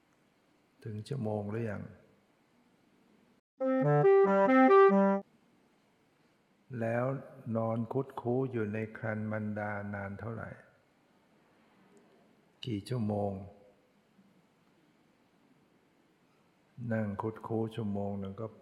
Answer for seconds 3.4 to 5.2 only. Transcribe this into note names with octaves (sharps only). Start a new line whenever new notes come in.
C4
D3
G4
G3
C4
G4
G3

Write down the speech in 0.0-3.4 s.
ถึงชั่วโมงหรือยัง